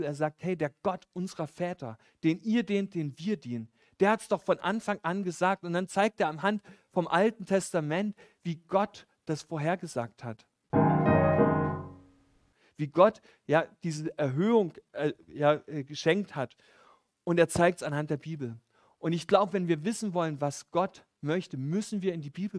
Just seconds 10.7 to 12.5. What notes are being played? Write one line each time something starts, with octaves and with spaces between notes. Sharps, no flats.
F#1 F#2 D#3 G#3 G#5
F5
F#1 F#2 D#3 G#3 D#5
C#5
D#5
F#1 F#2 D#3 G#3